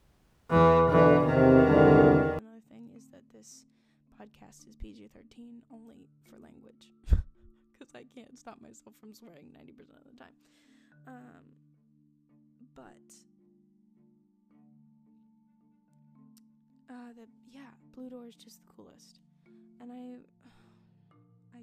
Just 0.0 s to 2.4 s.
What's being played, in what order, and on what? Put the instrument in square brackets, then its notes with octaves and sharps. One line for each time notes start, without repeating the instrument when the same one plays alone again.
[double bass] E2 E3
[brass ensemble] B2 D3 [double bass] E3
[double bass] E2 D#3 [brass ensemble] C3
[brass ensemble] C2 G#2 D3